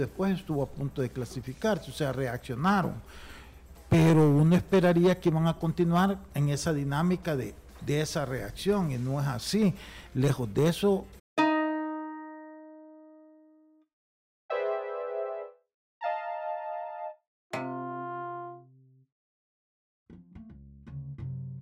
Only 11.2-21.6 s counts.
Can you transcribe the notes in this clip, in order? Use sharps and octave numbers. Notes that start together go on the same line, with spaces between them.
D#4 D#5
G#4 B4 C5 D5 E5 G5
D#5 F5 A5 A#5
C3 F4
F3 C4
A3 A#3
C#2
D2 C#3
F#2 C3